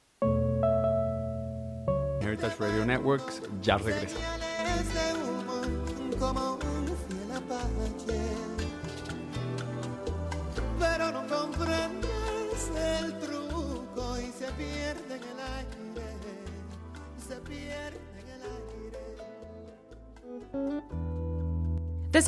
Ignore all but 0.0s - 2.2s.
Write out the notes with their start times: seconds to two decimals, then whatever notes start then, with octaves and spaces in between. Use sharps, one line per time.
0.22 E2 B2 A3 C#5
0.63 E5
0.84 E5
1.87 C#2 C#3 F#3 C#5